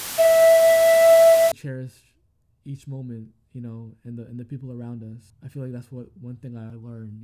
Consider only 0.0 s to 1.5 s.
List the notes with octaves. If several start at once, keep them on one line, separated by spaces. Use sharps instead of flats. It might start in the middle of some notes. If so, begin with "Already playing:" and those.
E5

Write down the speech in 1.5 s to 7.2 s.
cherish each moment you know, and the and the people around us. I feel like that's what one thing I learned.